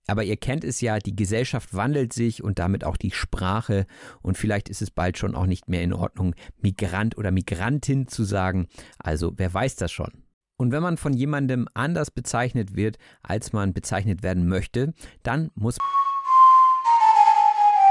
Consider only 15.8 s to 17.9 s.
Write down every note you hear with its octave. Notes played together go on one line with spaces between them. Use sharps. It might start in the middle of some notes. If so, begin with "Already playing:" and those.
Already playing: C#6
C6
A#5
A5
G#5
A5
G#5
A5
G#5
G5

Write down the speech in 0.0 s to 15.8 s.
Aber ihr kennt es ja, die Gesellschaft wandelt sich und damit auch die Sprache. Und vielleicht ist es bald schon auch nicht mehr in Ordnung, Migrant oder Migrantin zu sagen. Also wer weiß das schon. Und wenn man von jemandem anders bezeichnet wird, als man bezeichnet werden möchte, dann muss